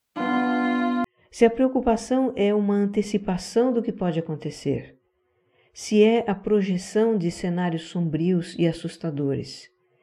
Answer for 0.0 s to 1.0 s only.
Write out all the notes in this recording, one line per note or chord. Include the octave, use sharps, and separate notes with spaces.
B3 D4 F4